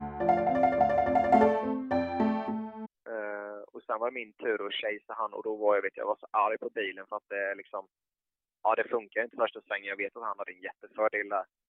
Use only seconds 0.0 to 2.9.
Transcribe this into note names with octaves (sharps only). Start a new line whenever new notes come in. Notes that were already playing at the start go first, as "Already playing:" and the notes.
Already playing: D2
F3 D5
F5
D5
C4 F5
D5
F5
D5
D2 F5
D5
F5
F2 D5
F5
D5
A3 F5
A4 D5
C4
F2 D5 G5
A3
A3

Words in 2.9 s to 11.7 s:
Eh, och sen var det min tur att chasea han och då var jag, vet jag, var så arg på bilen för att det liksom, ja det funkar inte första svängen. Jag vet att han hade en jättefördel där.